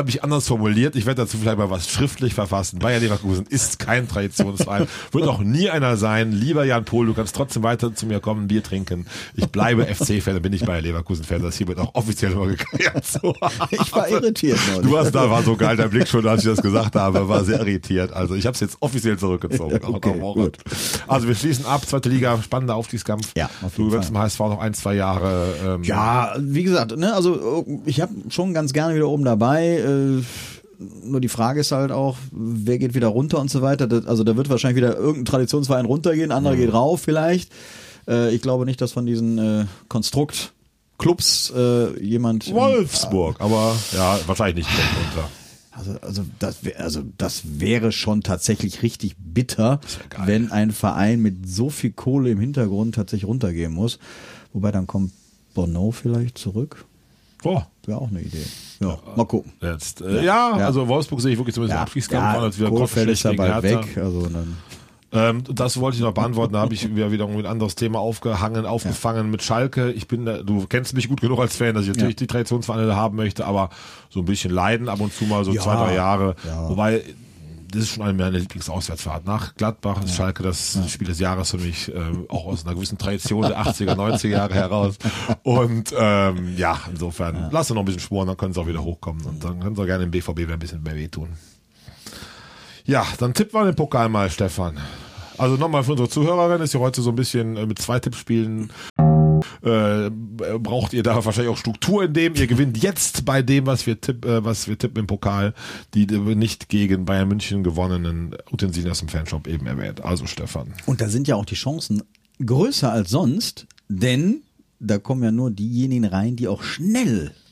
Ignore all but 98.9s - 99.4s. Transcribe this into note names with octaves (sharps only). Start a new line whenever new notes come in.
D#2